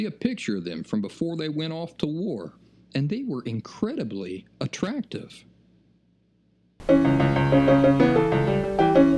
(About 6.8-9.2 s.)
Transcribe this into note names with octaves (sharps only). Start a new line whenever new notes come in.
E3 C#4
C#2
C#2
C#2
C#3 C#4
C#3 C#4
C#3 C#4
E3 B3
E3 A4
C#2
G3
G3
E3 G4
E3 C#4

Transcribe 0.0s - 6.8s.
a picture of them from before they went off to war, and they were incredibly attractive.